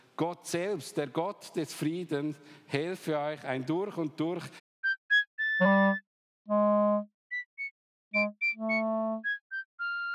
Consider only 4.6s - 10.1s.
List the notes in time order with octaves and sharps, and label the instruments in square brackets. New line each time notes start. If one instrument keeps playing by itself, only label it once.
[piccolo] G6
G#6
A6
[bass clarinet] F#3
G3
G#3
[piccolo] B6
C#7
[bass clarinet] G#3 [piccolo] D7
[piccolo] D7
[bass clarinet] A3
[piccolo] C#7
G#6
G6
F6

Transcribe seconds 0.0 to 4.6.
Gott selbst, der Gott des Friedens, helfe euch, ein durch und durch